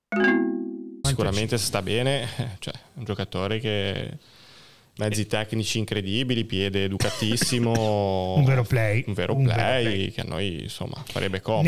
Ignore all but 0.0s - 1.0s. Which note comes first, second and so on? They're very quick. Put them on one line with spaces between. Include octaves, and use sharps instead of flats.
G#3 F#4 C4 B3 E4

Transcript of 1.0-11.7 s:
sicuramente sta bene, cioè è un giocatore che mezzi tecnici incredibili, piede educatissimo. un vero play. Un vero, un play, vero play, che a noi insomma farebbe comodo.